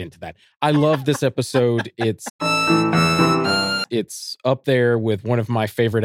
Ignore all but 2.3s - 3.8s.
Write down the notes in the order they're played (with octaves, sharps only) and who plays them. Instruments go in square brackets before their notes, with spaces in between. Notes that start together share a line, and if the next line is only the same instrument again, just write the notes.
[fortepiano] A1 [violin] E6
[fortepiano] A2 E3
[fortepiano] E2 [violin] E6
[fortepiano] C3 E3
[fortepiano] G2 [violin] F6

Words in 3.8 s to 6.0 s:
it's up there with one of my favorite